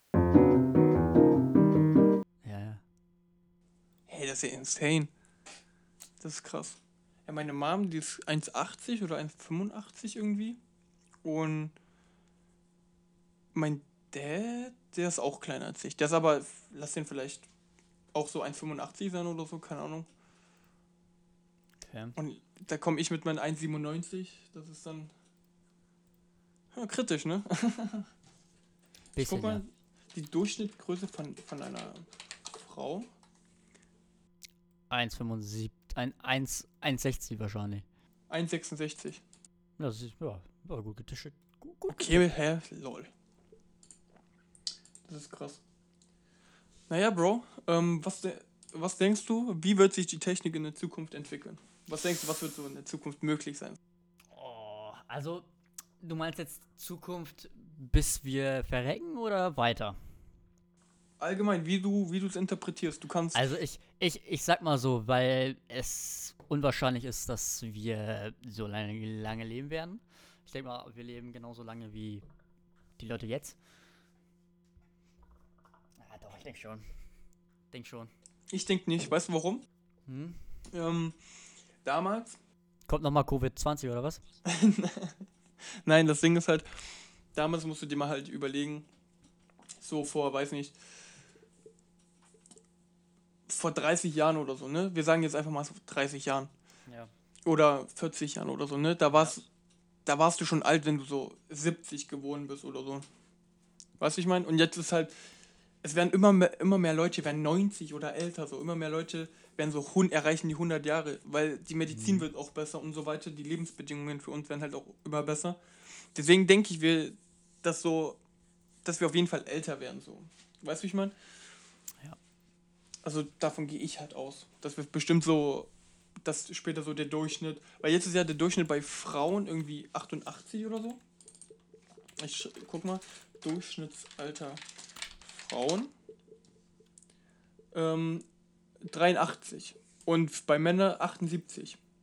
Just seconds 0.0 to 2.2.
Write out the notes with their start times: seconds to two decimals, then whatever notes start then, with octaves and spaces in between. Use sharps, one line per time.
0.14 F2
0.34 C#3 F#3 B3 D4
0.54 C3
0.75 D#3 F#3 B3
0.95 E2
1.15 C#3 F3 A#3 D#4
1.35 C3
1.55 D#3 G3
1.75 D#3
1.95 G3 A#3 D#4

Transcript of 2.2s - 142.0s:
Ja, ja. Hey, das ist ja insane. Das ist krass. Ja, meine Mom, die ist 1,80 oder 1,85 irgendwie. Und mein Dad, der ist auch kleiner als ich. Der ist aber, lass den vielleicht auch so 1,85 sein oder so, keine Ahnung. Okay. Und da komme ich mit meinen 1,97. Das ist dann ja, kritisch, ne? Bisschen, guck mal, die Durchschnittsgröße von, von einer Frau. 1,75, 1,60 wahrscheinlich. 1,66. Das ist, ja, war gut getischt. Gut, gut okay, hä? Lol. Das ist krass. Naja, Bro, ähm, was, de was denkst du, wie wird sich die Technik in der Zukunft entwickeln? Was denkst du, was wird so in der Zukunft möglich sein? Oh, also, du meinst jetzt Zukunft, bis wir verrecken oder weiter? Allgemein, wie du wie es interpretierst. Du kannst. Also ich, ich, ich sag mal so, weil es unwahrscheinlich ist, dass wir so lange, lange leben werden. Ich denke mal, wir leben genauso lange wie die Leute jetzt. Ich denke schon. Denk schon. Ich denke nicht. Weißt du warum? Hm? Ähm, damals. Kommt nochmal Covid-20 oder was? Nein, das Ding ist halt, damals musst du dir mal halt überlegen, so vor, weiß nicht, vor 30 Jahren oder so, ne? Wir sagen jetzt einfach mal so 30 Jahren. Ja. Oder 40 Jahren oder so, ne? Da war es ja. da warst du schon alt, wenn du so 70 geworden bist oder so. Weißt du, ich meine? Und jetzt ist halt, es werden immer mehr, immer mehr Leute, werden 90 oder älter, so immer mehr Leute werden so erreichen die 100 Jahre, weil die Medizin mhm. wird auch besser und so weiter, die Lebensbedingungen für uns werden halt auch immer besser. Deswegen denke ich, wir, dass so, dass wir auf jeden Fall älter werden, so. Weißt du, wie ich meine? Also davon gehe ich halt aus, dass wir bestimmt so, dass später so der Durchschnitt, weil jetzt ist ja der Durchschnitt bei Frauen irgendwie 88 oder so. Ich guck mal, Durchschnittsalter Frauen. Ähm, 83 und bei Männern 78.